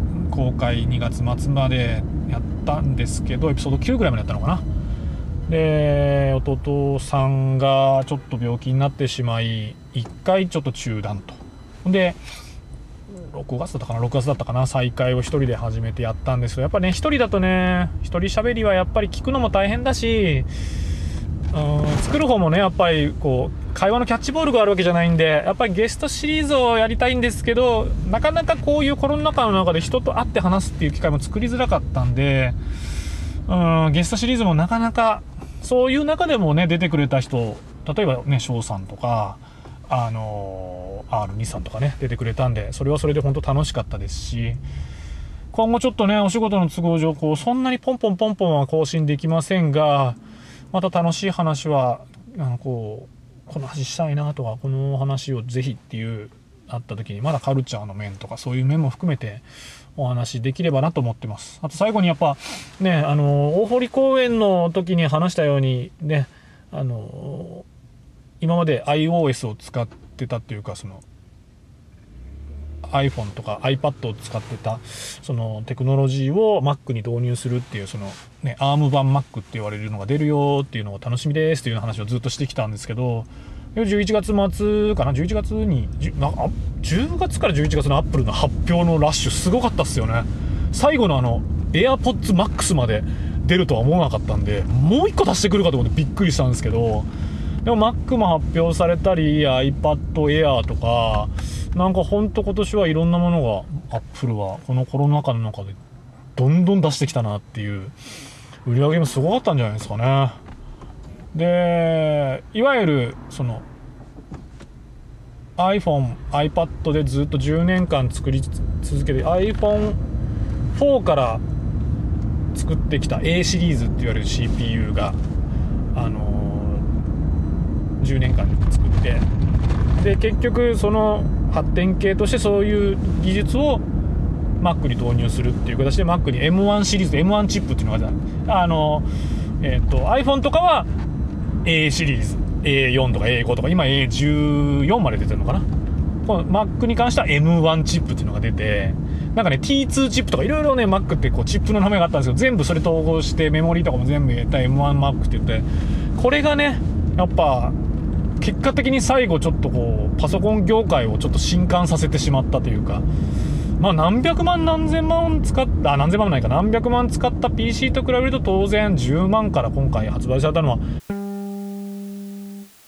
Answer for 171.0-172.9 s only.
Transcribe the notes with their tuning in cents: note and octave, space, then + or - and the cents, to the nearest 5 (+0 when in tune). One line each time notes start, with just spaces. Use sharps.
G3 +30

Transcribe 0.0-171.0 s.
公開2月末までやったんですけどエピソード9ぐらいまでやったのかな。で弟さんがちょっと病気になってしまい1回ちょっと中断と。で 6月だったかな6月だったかな再開を1人で始めてやったんですけどやっぱね1人だとね1人喋りはやっぱり聞くのも大変だし うん作る方もねやっぱりこう会話のキャッチボールがあるわけじゃないんでやっぱりゲストシリーズをやりたいんですけどなかなかこういうコロナ禍の中で人と会って話すっていう機会も作りづらかったんでうんゲストシリーズもなかなかそういう中でもね出てくれた人例えばね翔さんとか あの R2 さんとかね出てくれたんでそれはそれで本当楽しかったですし 今後ちょっとねお仕事の都合上こうそんなにポンポンポンポンは更新できませんがまた楽しい話はあのこうこの話したいなとかこの話をぜひっていうあった時にまだカルチャーの面とかそういう面も含めてお話できればなと思ってます。あと最後にやっぱねあの大堀公園の時に話したようにねあの 今まで iOS を使ってたっていうかその iPhone とか iPad を使ってたそのテクノロジーを Mac に導入するっていうその ね ARM 版 Mac って言われるのが出るよっていうのが楽しみですっていう話をずっとしてきたんですけど 11月末かな？11月にじゅなあ 10月から11月の Apple の発表のラッシュすごかったっすよね。最後のあの AirPods Max まで 出るとは思わなかったんでもう一個足してくるかと思ってびっくりしたんですけど でも Mac も発表されたり iPad Air とか なんかほんと今年はいろんなものが Apple はこのコロナ禍の中で どんどん出してきたなっていう売り上げもすごかったんじゃないですかね。でいわゆるその iPhone、iPad でずっと10年間作り続けて iPhone4 から 作ってきた A シリーズって言われる CPU が、あのー 10年間作って で結局その発展系としてそういう技術を Mac に導入するっていう形で Mac に M1 シリーズ M1 チップっていうのがあの、えっと iPhone とかは A シリーズ A4 とか A5 とか今 A14 まで出てるのかな。この Mac に関しては M1 チップっていうのが出て なんかね T2 チップとかいろいろね Mac ってこうチップの名前があったんですけど全部それ統合してメモリーとかも全部入れた M1Mac って言って これがねやっぱ結果的に最後ちょっとこうパソコン業界をちょっと震撼させてしまったというか まあ何百万何千万使ったあ何千万もないか何百万使った PC と比べると当然10万から今回発売されたのは